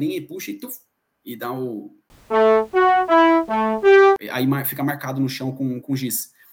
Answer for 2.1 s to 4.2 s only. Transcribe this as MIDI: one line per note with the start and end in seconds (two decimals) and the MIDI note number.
2.31 2.58 57
2.74 3.02 66
3.08 3.38 64
3.49 3.73 57
3.83 4.12 67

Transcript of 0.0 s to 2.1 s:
linha e puxa e tuf, e dá o